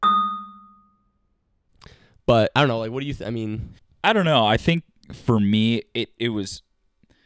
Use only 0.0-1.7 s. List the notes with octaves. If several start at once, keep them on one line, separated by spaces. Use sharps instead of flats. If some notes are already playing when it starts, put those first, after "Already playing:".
D#6 E6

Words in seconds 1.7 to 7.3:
but I don't know. Like, what do you? Th- I mean, I don't know. I think for me, it it was